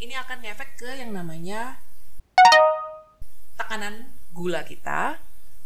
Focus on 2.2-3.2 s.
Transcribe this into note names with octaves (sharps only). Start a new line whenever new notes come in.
F#5
A#5
D#5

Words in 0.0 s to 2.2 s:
ini akan ngefek ke yang namanya